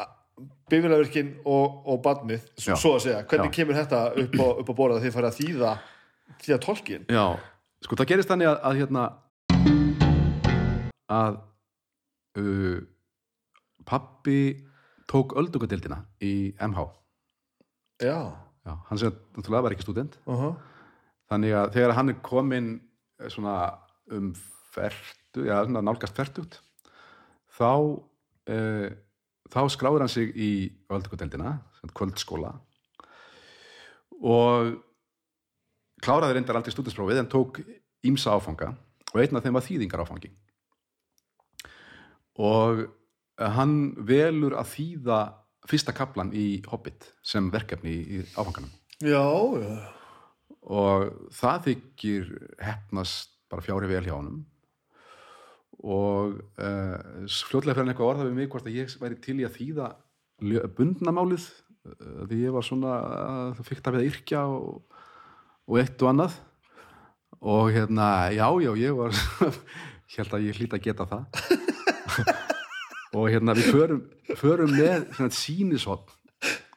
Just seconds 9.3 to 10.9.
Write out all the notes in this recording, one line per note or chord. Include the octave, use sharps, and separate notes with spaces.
C2 F2
C2 D#3 D4
F1 D#2 D3 F3
F1 F2 B2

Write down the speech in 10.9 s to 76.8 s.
að uh, pappi tók öldungadeildina í MH Já, Já, hann sem náttúrulega var ekki student uh -huh. þannig að þegar hann er komin eh, svona um fertu, já, nálgast fertugt þá uh, þá skráður hann sig í öldungadeildina, kvöldskóla og kláraði reyndar aldrei stúdinsprófið en tók ímsa áfanga og einn af þeim var þýðingar áfangi og eh, hann velur að þýða fyrsta kaplan í Hobbit sem verkefni í, áfanganum. Já, já. Og það þykir hefnast bara fjári vel hjá honum. Og uh, fljótlega fyrir hann eitthvað orða við mig hvort að ég væri til í að þýða bundnamálið uh, því ég var svona uh, fikk það við að yrkja og, og eitt og annað. Og hérna, já, já, ég var held að ég hlýta að geta það. Og hérna við förum, förum með svona sínishopp